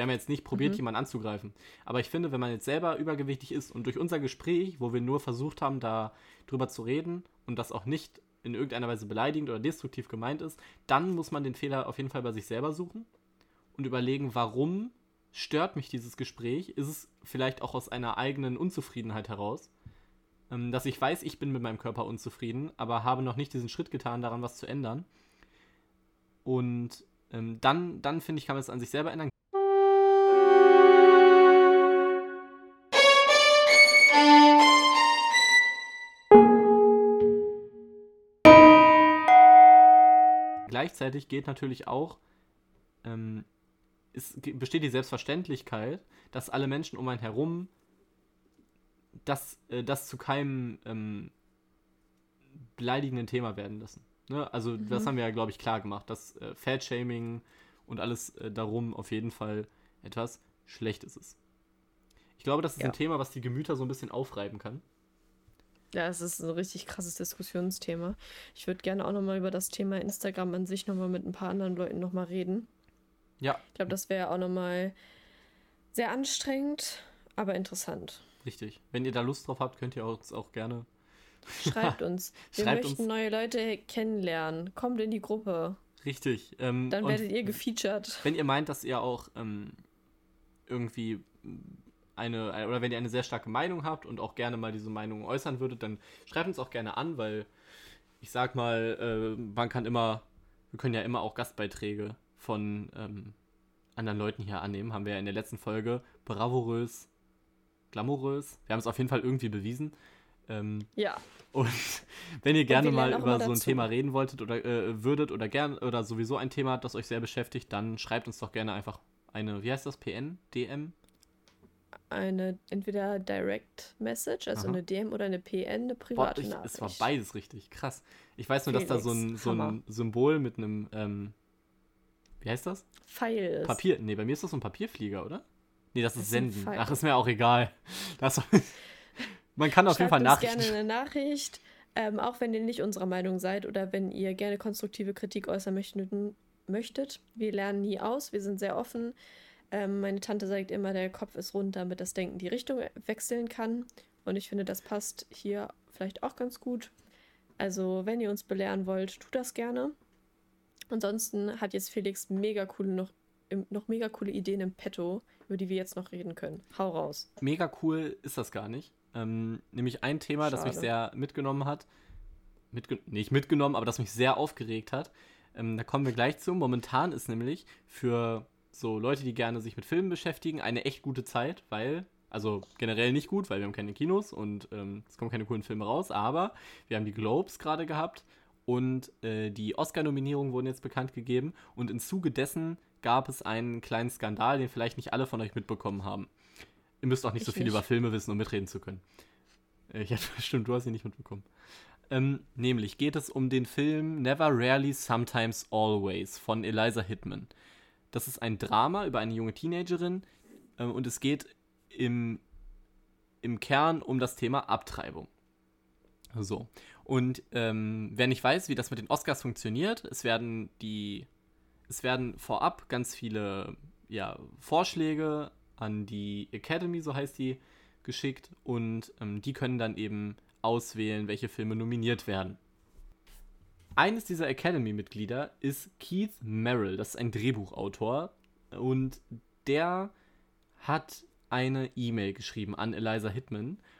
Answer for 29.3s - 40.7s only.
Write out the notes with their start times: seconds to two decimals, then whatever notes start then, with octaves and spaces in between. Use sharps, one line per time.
29.54 G4
30.32 C#4 F#4
32.95 C#5
33.30 D5
33.70 C#7
34.12 D4
34.59 C6
34.95 A#5
35.33 B6
36.31 A#3 G#4
38.45 D#4 B5 D7
39.28 F#5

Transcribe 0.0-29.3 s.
Wir haben jetzt nicht probiert, mhm. jemanden anzugreifen. Aber ich finde, wenn man jetzt selber übergewichtig ist und durch unser Gespräch, wo wir nur versucht haben, da drüber zu reden und das auch nicht in irgendeiner Weise beleidigend oder destruktiv gemeint ist, dann muss man den Fehler auf jeden Fall bei sich selber suchen und überlegen, warum stört mich dieses Gespräch? Ist es vielleicht auch aus einer eigenen Unzufriedenheit heraus? ähm, dass ich weiß, ich bin mit meinem Körper unzufrieden, aber habe noch nicht diesen Schritt getan, daran was zu ändern. Und ähm, dann, dann finde ich, kann man es an sich selber ändern.